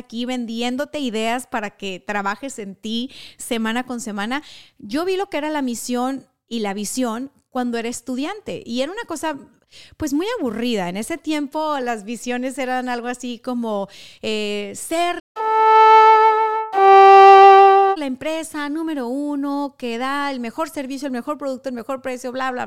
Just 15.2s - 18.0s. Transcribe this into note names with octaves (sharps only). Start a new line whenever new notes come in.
A4
G4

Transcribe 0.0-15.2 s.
aquí vendiéndote ideas para que trabajes en ti semana con semana. Yo vi lo que era la misión y la visión cuando era estudiante y era una cosa pues muy aburrida. En ese tiempo las visiones eran algo así como eh, ser